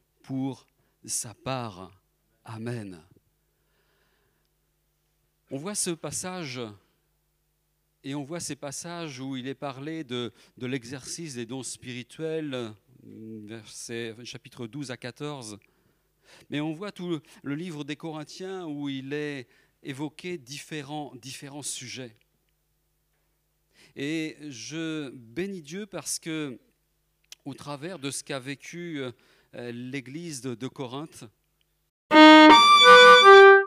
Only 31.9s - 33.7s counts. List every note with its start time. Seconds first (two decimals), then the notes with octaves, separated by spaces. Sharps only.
32.13 D#4
32.53 D6
32.83 B4
33.24 G4